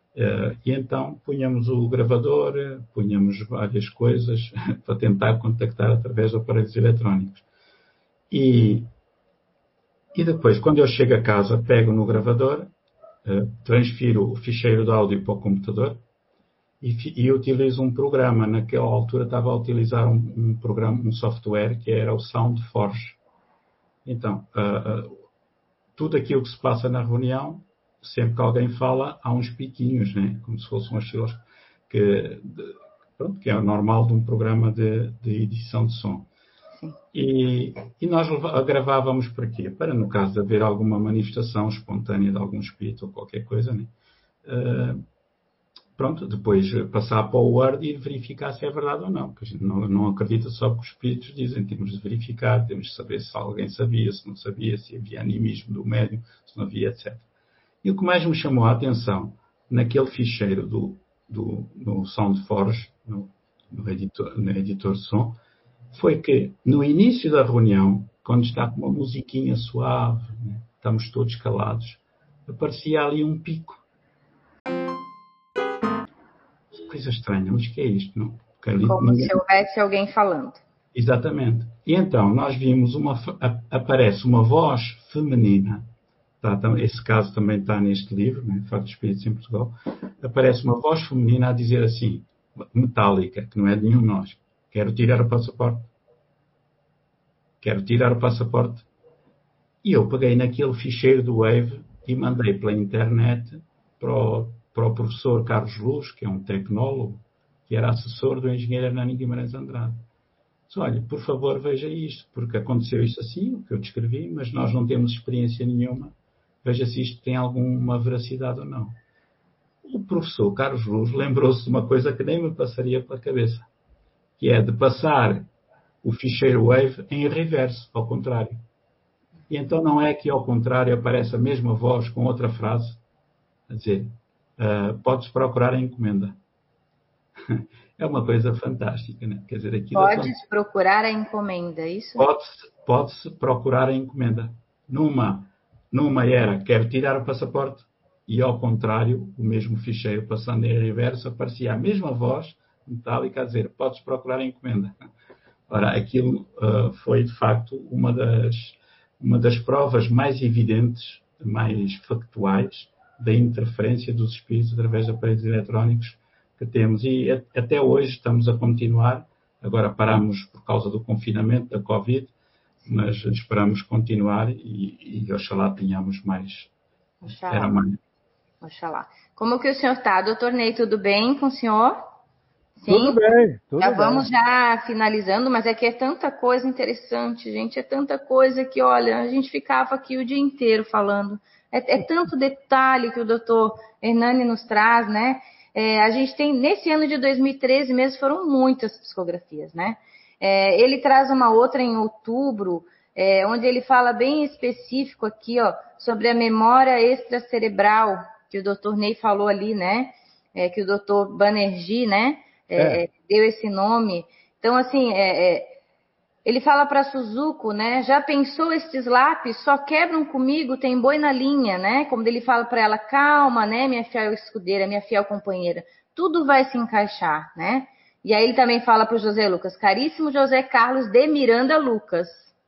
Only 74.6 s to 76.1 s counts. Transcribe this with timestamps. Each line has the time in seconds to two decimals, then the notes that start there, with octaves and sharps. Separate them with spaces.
74.66 F3 C4
74.88 C6
75.56 G4 G#4 B4
75.82 G#1 A3 A#3 C6 D#6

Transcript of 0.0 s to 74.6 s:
E então punhamos o gravador, punhamos várias coisas para tentar contactar através de aparelhos eletrónicos. E, e depois, quando eu chego a casa, pego no gravador, uh, transfiro o ficheiro de áudio para o computador e, e, utilizo um programa. Naquela altura estava a utilizar um, um programa, um software que era o SoundForge. Então, uh, tudo aquilo que se passa na reunião sempre que alguém fala, há uns piquinhos, né? como se fosse um osciloscópio, que, pronto, que é normal de um programa de, de edição de som. E, e, nós gravávamos para quê? Para, no caso de haver alguma manifestação espontânea de algum espírito ou qualquer coisa, né? Uh, pronto, depois passar para o Word e verificar se é verdade ou não. Porque a gente não, não acredita só que os espíritos dizem, temos de verificar, temos de saber se alguém sabia, se não sabia, se havia animismo do médium, se não havia, etc. E o que mais me chamou a atenção naquele ficheiro do, do, no SoundForge, no, no, editor, no editor de som, foi que no início da reunião, quando está com uma musiquinha suave, né, estamos todos calados, aparecia ali um pico.